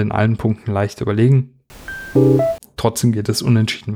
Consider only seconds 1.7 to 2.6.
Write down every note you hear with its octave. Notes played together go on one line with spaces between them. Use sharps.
G6
C3 C#4 D#4 G4 G#4 B4
E5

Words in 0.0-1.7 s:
in allen Punkten leicht überlegen.